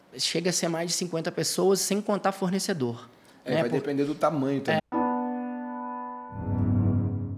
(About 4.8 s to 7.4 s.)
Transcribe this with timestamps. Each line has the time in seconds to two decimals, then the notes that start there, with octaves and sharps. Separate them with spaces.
4.92 B3 D4
6.32 F#1 E2 G#2